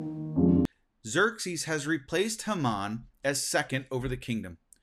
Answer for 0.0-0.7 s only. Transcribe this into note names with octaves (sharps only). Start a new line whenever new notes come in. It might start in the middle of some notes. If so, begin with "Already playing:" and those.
Already playing: D#3 A#3 D#4
F2 C3 F3 G#3 D4